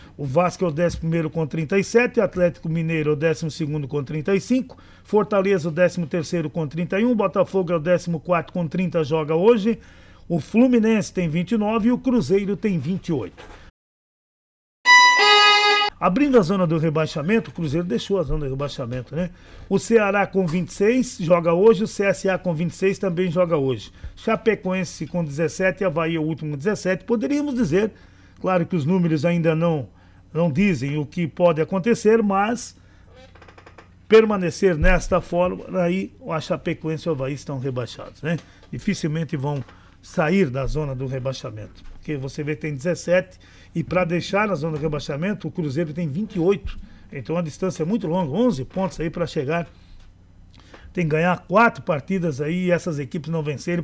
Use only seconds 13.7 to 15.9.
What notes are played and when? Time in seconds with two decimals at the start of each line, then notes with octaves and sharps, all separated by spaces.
14.86 B5
15.19 G#4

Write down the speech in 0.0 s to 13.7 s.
O Vasco é o 11 com 37, Atlético Mineiro é o 12 com 35, Fortaleza o 13 com 31, Botafogo é o 14 com 30, joga hoje. O Fluminense tem 29 e o Cruzeiro tem 28.